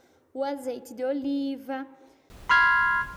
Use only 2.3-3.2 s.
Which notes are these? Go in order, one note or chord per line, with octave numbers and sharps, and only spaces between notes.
B5 C6 F6 G#6